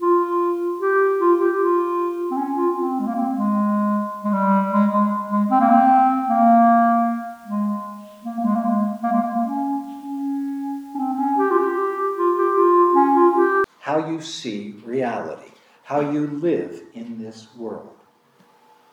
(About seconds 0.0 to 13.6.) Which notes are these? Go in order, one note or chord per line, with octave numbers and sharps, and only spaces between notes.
F4
G4
F4
G4
F4
C4
C#4
F4
C4
G#3
A#3
C4
G#3
G#3
G3
G#3
G#3
G#3
C4
A#3
C4
A#3
G#3
A#3
A#3
G#3
A#3
G#3
A#3
G#3
A#3
C#4
C#4
C#4
C4
C4
C#4
G4
F4
G4
F4
G4
F4
C#4
F4
G4